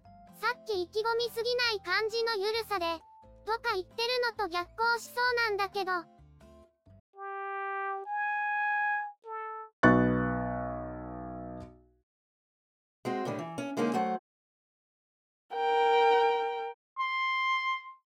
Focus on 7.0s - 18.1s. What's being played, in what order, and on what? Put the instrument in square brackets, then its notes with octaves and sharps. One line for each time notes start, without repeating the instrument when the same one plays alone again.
[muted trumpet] G4
G#5
A4
[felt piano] B1 B3 C#6 F#6 A6
[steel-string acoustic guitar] G#3 C4 F#4
A2 D3 D#3 G3
E3
C#4
D3 G#3 A#3 C#4 D#4 G#4
F#3 A3 C5 F#5
[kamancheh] A#4 G5
[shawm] C6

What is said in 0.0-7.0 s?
さっき意気込みすぎない感じのゆるさで、とか言ってるのと逆行しそうなんだけど。